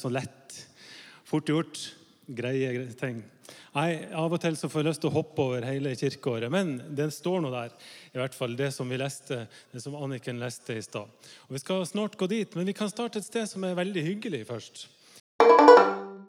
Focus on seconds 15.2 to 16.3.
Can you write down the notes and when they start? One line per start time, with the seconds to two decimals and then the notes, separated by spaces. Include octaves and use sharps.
15.40 A#3
15.49 E4
15.59 D4
15.68 B4
15.77 G3